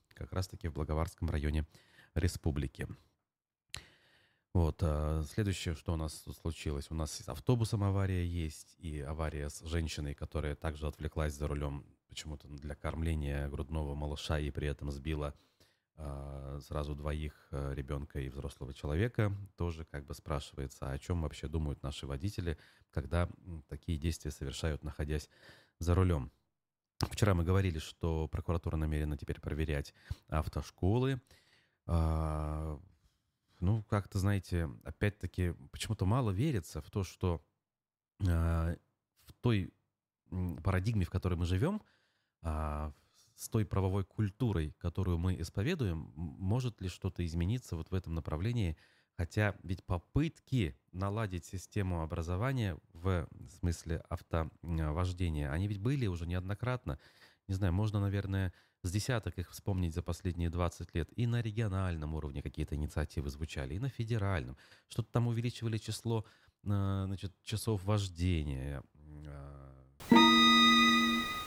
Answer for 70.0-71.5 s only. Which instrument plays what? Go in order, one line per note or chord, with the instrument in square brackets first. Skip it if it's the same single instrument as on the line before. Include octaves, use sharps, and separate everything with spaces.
[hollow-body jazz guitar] A#3 E4 A#5 [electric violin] D#6 B6